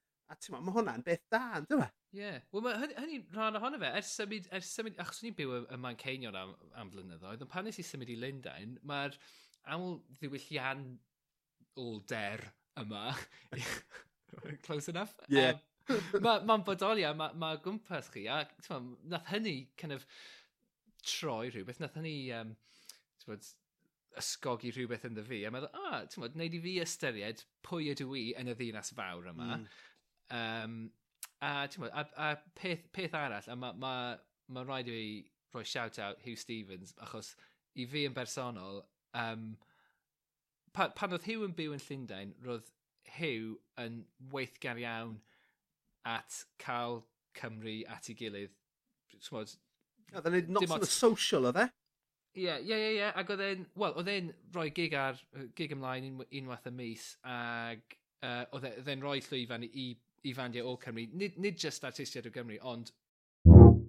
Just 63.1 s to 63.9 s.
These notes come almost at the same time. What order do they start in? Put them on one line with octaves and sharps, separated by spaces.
E2 G2 A#2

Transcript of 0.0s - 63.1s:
A ti'n meddwl, mae hwnna'n beth da, ynddo fe? Ie. Yeah. Wel, mae hynny, hynny'n rhan ohono fe. Ers symud, ers symud, achos ni'n byw ym Manceinion am, am flynyddoedd, ond pan nes i symud i Lundain, mae'r aml ddiwyllianolder yma. Close enough? Yeah. Um, Mae'n ma bodoli a mae ma gwmpas chi, a ma, nath hynny kind of troi rhywbeth, nath hynny um, bod, ysgogi rhywbeth ynddo fi, a meddwl, ah, ti'n bod, neud i fi ystyried pwy ydw i yn y ddinas fawr yma. Mm. Um, a, ti'n bod, a, a peth, peth arall, a mae ma, ma rhaid i fi roi shout-out Hugh Stevens, achos i fi yn bersonol, Um, pa, pan oedd Hugh yn byw yn Llundain, roedd Hugh yn weithgar iawn at cael Cymru at ei gilydd. Oedd yn neud not on the social oedd e? Ie, ie, ie, ie. Ac oedd e'n, wel, oedd e'n rhoi gig ar, gig ymlaen un, unwaith y mis, ac uh, e, oedd e'n rhoi llwyfan i, i fandiau o Cymru. Nid, nid just artistiaid o Gymru, ond...